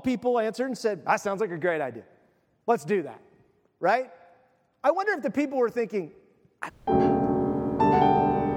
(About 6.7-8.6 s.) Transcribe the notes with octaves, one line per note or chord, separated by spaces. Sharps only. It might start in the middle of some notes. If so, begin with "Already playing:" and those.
E1 D2 C#3 F#3 A3 G5
E1 D2 D3 G3 A5
F#5
G5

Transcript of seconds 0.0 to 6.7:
people answered and said, That sounds like a great idea. Let's do that right? I wonder if the people were thinking, I